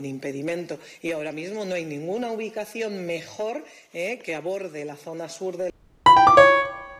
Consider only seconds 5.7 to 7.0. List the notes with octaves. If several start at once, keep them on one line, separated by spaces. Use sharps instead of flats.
B5
G5
D6
C#5